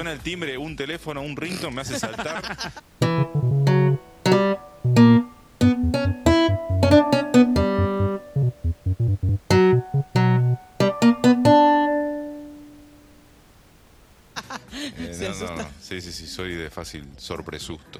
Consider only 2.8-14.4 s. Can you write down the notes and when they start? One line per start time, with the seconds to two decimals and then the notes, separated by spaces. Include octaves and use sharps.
3.01 B2 E3
3.18 C#3
3.35 D3
3.42 B2
3.51 C#3
3.67 F#3
4.26 F#3
4.32 G3
4.84 B2
4.96 A#2 A#3
5.61 G2 B3
5.83 E2
5.94 C#4
6.05 F#2
6.26 E2 E4
6.48 G2
6.70 F#2
6.83 C#4
6.91 D4
7.12 C#4
7.34 B3
7.56 E2 G3
7.78 F#2
8.00 G2
8.36 C#3
8.42 B2
8.64 E2
8.86 F#2
9.00 A#2
9.08 G2
9.23 F#2
9.29 G2
9.50 G2 F#3
9.72 B2
9.94 C#3
10.15 B2 F#3
10.80 G3
11.02 A#3
11.24 B3
11.45 A#2 D4